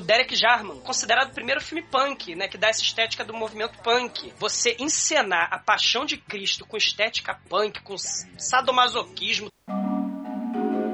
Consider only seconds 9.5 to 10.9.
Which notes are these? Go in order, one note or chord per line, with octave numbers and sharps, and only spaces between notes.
G3 A#3 C4 D#5 F#5 D6
C#4 D4 D#5
G#3 A#3 C4 D#5
A3 C#4 D#4 F#4 G#4 F#5
F4 G#4 C5 D#5 F#5